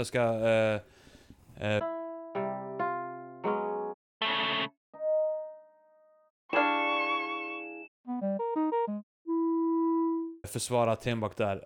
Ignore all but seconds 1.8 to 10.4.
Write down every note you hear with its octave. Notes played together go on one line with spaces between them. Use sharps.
E4
C3 G3
F4
F#3 G#3 B3 C#4
C#3 A3
D#4
G3 D4 E4 G#4 F5 C#6 E7
B3
G3
A#4
D#4
A#4
G#3
E4